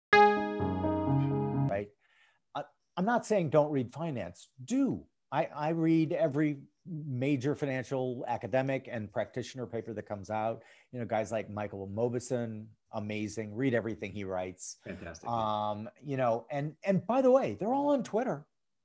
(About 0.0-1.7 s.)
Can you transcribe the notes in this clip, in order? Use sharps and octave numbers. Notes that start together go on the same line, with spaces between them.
G#3 G#4
D#4
F#2
D#4
C#3
G#3
C#3